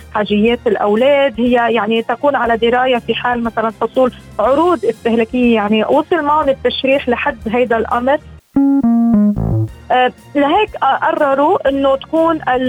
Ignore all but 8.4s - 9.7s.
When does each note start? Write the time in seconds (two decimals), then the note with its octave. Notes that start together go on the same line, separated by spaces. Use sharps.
8.56 C#4
8.83 A#3
9.13 G#3
9.36 A1
9.51 A2